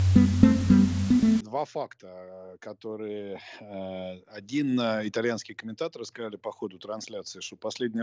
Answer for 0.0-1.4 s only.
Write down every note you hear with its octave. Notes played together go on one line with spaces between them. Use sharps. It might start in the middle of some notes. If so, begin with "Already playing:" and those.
Already playing: F#2
G3 B3
A3 C4
G3 B3
B3
A3